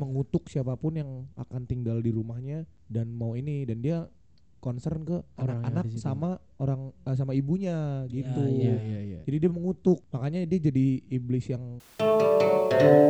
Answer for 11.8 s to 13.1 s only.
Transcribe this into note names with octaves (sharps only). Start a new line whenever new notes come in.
A3
G3
F#3
C3
D3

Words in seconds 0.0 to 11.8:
mengutuk siapa pun yang akan tinggal di rumahnya dan mau ini dan dia concern ke Orang anak-anak situ. sama orang eh, sama ibunya gitu. Iya, iya, iya. Jadi dia mengutuk. Makanya dia jadi iblis yang